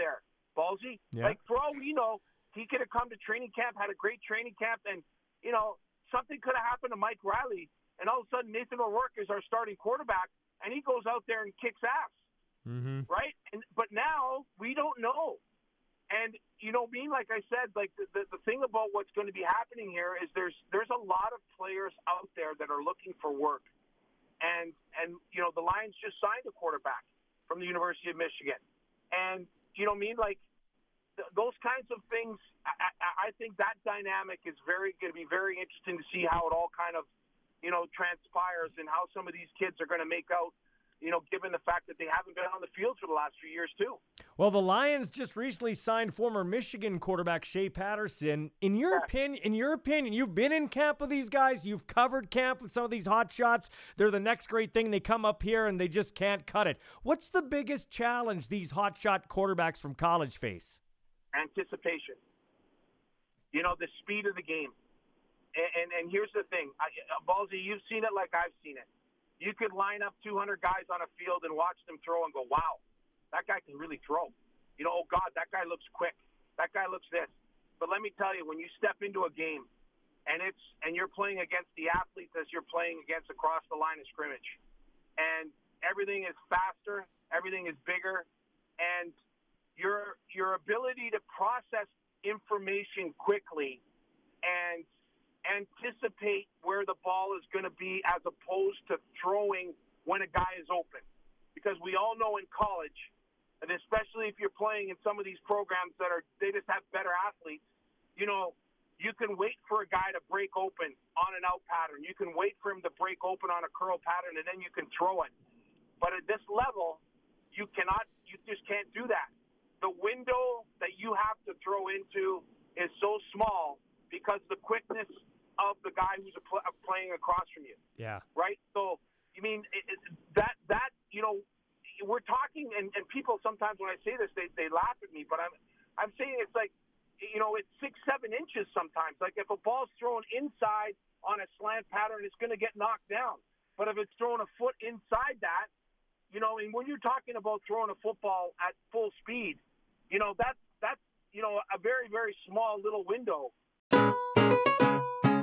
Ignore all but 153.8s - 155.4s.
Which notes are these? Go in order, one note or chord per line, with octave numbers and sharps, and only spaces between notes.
A#2 G#3 C#4 B4
A#2 G#3 C#4 A#4
B4
C#5
C#3 G#3 C#4 B4
C#3 G#3 C#4